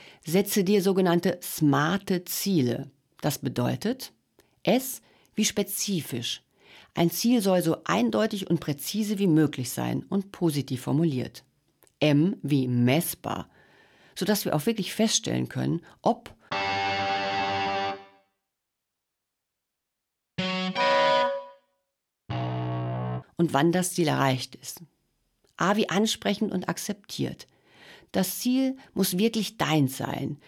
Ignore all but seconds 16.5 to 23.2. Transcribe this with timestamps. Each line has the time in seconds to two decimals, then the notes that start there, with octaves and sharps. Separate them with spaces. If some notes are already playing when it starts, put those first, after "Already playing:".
16.52 G3 D4
20.39 F#3
20.77 B3 C#5 D#5 G5
22.30 B1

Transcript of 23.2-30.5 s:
und wann das Ziel erreicht ist. A wie ansprechend und akzeptiert. Das Ziel muss wirklich dein sein.